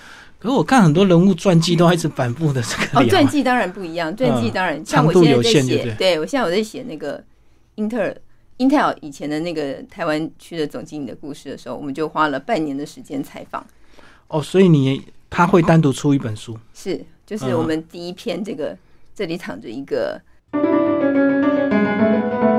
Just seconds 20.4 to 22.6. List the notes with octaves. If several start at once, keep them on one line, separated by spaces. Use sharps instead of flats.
D4
E4
D4
D4
C#4
C#4
C#4
D4
C#4
G#3
G#3
A3
B3
B3
A3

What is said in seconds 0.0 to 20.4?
可是我看很多人物传记都一直反复的这个。哦，传记当然不一样，传记当然像我现在在写，对我现在我在写那个英特尔、英特尔以前的那个台湾区的总经理的故事的时候，我们就花了半年的时间采访。哦，所以你他会单独出一本书？是。就是我们第一篇这个这里躺着一个